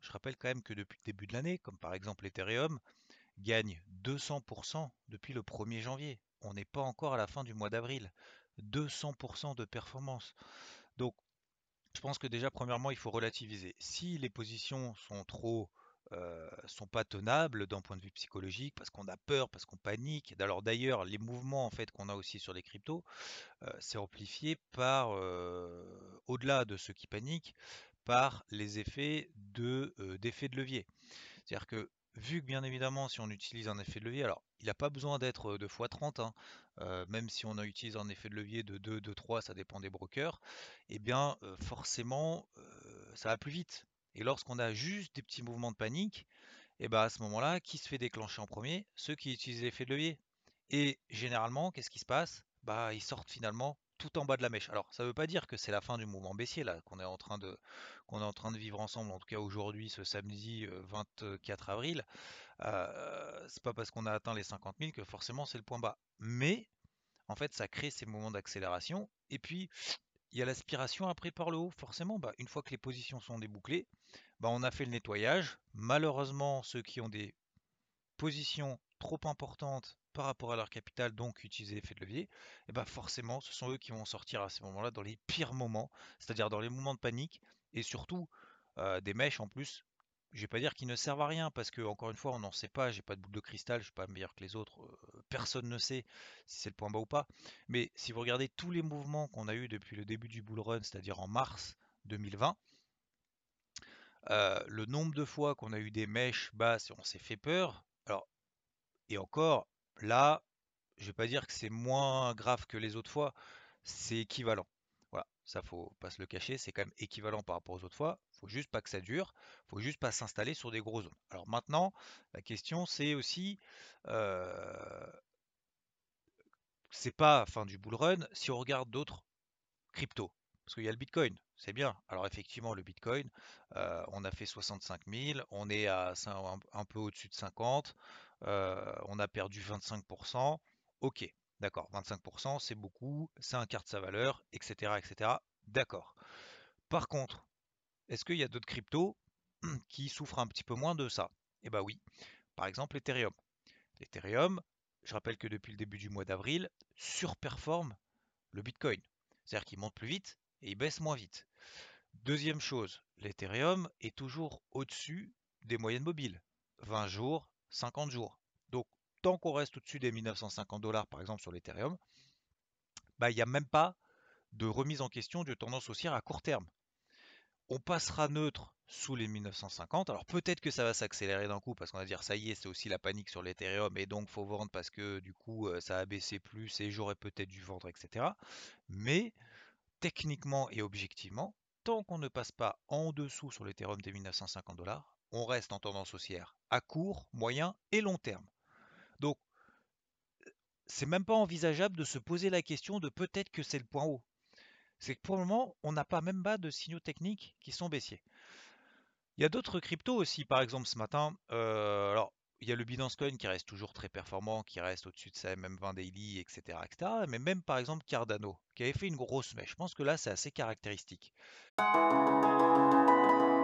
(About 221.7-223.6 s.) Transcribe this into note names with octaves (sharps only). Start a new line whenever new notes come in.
G#3 F#5
E3
C#3
C#3
G#3
E3
C#3
C#3
B3 B5
G#3
B5
E3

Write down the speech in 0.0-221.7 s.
Je rappelle quand même que depuis le début de l'année, comme par exemple Ethereum, gagne 200% depuis le 1er janvier on n'est pas encore à la fin du mois d'avril. 200% de performance. Donc, je pense que déjà, premièrement, il faut relativiser. Si les positions sont trop euh, sont pas tenables d'un point de vue psychologique parce qu'on a peur, parce qu'on panique. Alors d'ailleurs, les mouvements en fait qu'on a aussi sur les cryptos, euh, c'est amplifié par euh, au-delà de ceux qui paniquent, par les effets de d'effet de levier. C'est-à-dire que vu que bien évidemment, si on utilise un effet de levier, alors il n'a pas besoin d'être de x30, hein, même si on utilise un effet de levier de 2, de 3, ça dépend des brokers, et eh bien forcément ça va plus vite. Et lorsqu'on a juste des petits mouvements de panique, et eh bien à ce moment-là, qui se fait déclencher en premier? Ceux qui utilisent l'effet de levier. Et généralement, qu'est-ce qui se passe? Bah ils sortent finalement tout en bas de la mèche. Alors, ça ne veut pas dire que c'est la fin du mouvement baissier là qu'on est en train de qu'on est en train de vivre ensemble, en tout cas aujourd'hui, ce samedi 24 avril. Euh, c'est pas parce qu'on a atteint les 50 000 que forcément c'est le point bas. Mais en fait, ça crée ces moments d'accélération. Et puis, il y a l'aspiration après par le haut. Forcément, bah, une fois que les positions sont débouclées, bah, on a fait le nettoyage. Malheureusement, ceux qui ont des positions trop importantes par rapport à leur capital, donc utiliser l'effet de levier, et eh ben forcément, ce sont eux qui vont sortir à ces moments-là dans les pires moments, c'est-à-dire dans les moments de panique, et surtout euh, des mèches en plus. Je vais pas dire qu'ils ne servent à rien parce que encore une fois, on n'en sait pas. J'ai pas de boule de cristal, je suis pas meilleur que les autres. Euh, personne ne sait si c'est le point bas ou pas. Mais si vous regardez tous les mouvements qu'on a eu depuis le début du bull run, c'est-à-dire en mars 2020, euh, le nombre de fois qu'on a eu des mèches basses on s'est fait peur. Et encore, Là, je vais pas dire que c'est moins grave que les autres fois, c'est équivalent. Voilà, ça faut pas se le cacher, c'est quand même équivalent par rapport aux autres fois. Faut juste pas que ça dure, faut juste pas s'installer sur des gros zones. Alors maintenant, la question c'est aussi, euh, c'est pas fin du bull run si on regarde d'autres cryptos. Parce qu'il y a le Bitcoin, c'est bien. Alors effectivement, le Bitcoin, euh, on a fait 65 000, on est à un peu au-dessus de 50. Euh, on a perdu 25%. Ok, d'accord, 25%, c'est beaucoup, c'est un quart de sa valeur, etc. etc. D'accord. Par contre, est-ce qu'il y a d'autres cryptos qui souffrent un petit peu moins de ça? Eh bien oui. Par exemple, Ethereum. L'Ethereum, je rappelle que depuis le début du mois d'avril, surperforme le Bitcoin. C'est-à-dire qu'il monte plus vite et il baisse moins vite. Deuxième chose, l'Ethereum est toujours au-dessus des moyennes mobiles. 20 jours, 50 jours. Donc, tant qu'on reste au-dessus des 1950 dollars, par exemple, sur l'Ethereum, bah, il n'y a même pas de remise en question de tendance haussière à court terme. On passera neutre sous les 1950. Alors peut-être que ça va s'accélérer d'un coup parce qu'on va dire ça y est, c'est aussi la panique sur l'Ethereum et donc faut vendre parce que du coup euh, ça a baissé plus et j'aurais peut-être dû vendre, etc. Mais techniquement et objectivement, tant qu'on ne passe pas en dessous sur l'Ethereum des 1950 dollars, on reste en tendance haussière à court, moyen et long terme. Donc, c'est même pas envisageable de se poser la question de peut-être que c'est le point haut. C'est que pour le moment, on n'a pas même pas de signaux techniques qui sont baissiers. Il y a d'autres cryptos aussi, par exemple ce matin, euh, alors il y a le Binance Coin qui reste toujours très performant, qui reste au-dessus de sa MM20 daily, etc., etc. Mais même par exemple Cardano, qui avait fait une grosse mèche. Je pense que là c'est assez caractéristique.